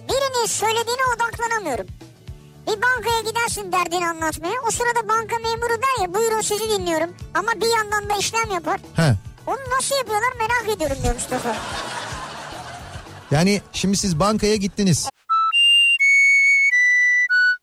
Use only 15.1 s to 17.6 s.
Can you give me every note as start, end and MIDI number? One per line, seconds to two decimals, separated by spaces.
15.30 15.50 88
15.53 15.96 101
16.00 16.70 97
16.72 17.25 95
17.30 17.51 90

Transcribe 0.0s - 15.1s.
birinin söylediğine odaklanamıyorum. Bir bankaya gidersin derdini anlatmaya. O sırada banka memuru der ya buyurun sizi dinliyorum. Ama bir yandan da işlem yapar. He. Onu nasıl yapıyorlar merak ediyorum diyor Mustafa. Yani şimdi siz bankaya gittiniz.